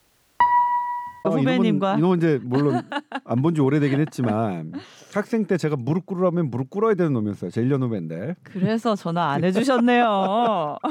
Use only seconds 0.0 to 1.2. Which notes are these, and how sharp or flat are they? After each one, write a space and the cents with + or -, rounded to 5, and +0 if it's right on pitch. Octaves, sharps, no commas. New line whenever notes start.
B5 -30